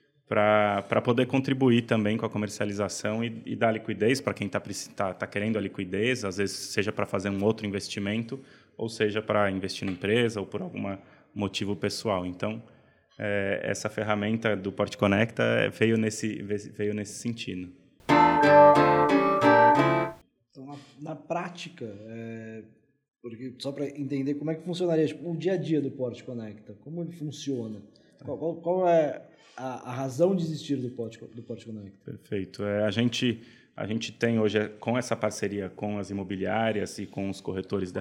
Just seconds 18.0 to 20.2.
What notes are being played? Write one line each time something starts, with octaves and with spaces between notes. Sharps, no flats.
E2 E3 A3 D4 F4
G2 D3 G3 D4 A4
F2 D3 F3 A3
E3 G3 C#4
A#2 A3 D4 G4 A#4
C#3 F3 A3 E4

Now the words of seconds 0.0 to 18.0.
para poder contribuir também com a comercialização e, e dar liquidez para quem está tá, tá querendo a liquidez, às vezes seja para fazer um outro investimento, ou seja para investir na empresa ou por algum motivo pessoal. Então, é, essa ferramenta do Port Conecta veio nesse, veio nesse sentido.